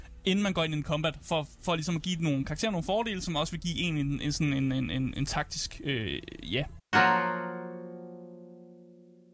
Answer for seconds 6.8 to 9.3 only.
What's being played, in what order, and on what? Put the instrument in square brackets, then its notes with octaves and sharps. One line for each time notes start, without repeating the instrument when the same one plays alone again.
[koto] F3 F#3 A#3 F4 F#4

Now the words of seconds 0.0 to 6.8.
inden man går ind i en combat, for, for ligesom at give nogle karakterer nogle fordele, som også vil give en en, en, sådan en, en, en, en taktisk øh, ja,